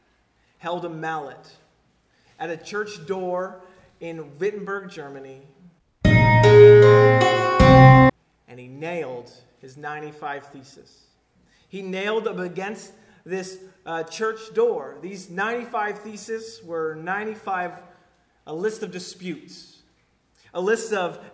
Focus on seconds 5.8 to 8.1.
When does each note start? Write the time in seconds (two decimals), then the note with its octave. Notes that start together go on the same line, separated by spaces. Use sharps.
6.05 A#2 D#4
6.43 G#3
6.82 C4
7.21 F#4
7.60 C3 C4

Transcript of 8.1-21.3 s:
and he nailed his 95 theses. He nailed them against this uh, church door. These 95 theses were 95, a list of disputes, a list of